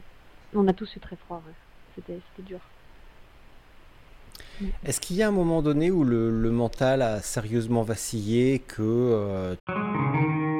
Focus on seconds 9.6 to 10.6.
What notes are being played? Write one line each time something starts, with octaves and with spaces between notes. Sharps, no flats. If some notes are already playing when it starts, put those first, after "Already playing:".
F#3
G#3
D#3
C#3
D#3
D#3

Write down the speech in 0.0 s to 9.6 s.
On a tous eu très froid, c'était dur. Est-ce qu'il y a un moment donné où le, mental a sérieusement vacillé, que euh,